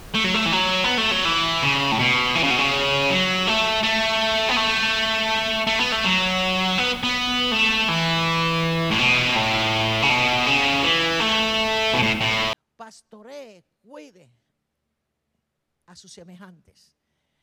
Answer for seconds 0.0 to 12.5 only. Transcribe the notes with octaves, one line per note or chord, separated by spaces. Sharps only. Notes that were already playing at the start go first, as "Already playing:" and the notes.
A3
F#3
A3
E3
F#3
B3
A3
F#3
E3
C#3
A2
B2
E3
C#3
B2
C#3
F#3
A3
A3
B3
A3
A3
B3
A3
F#3
B3
B3
A3
E3
A2
B2
A2
C#3
B2
C#3
E3
A3
B2
A2
A2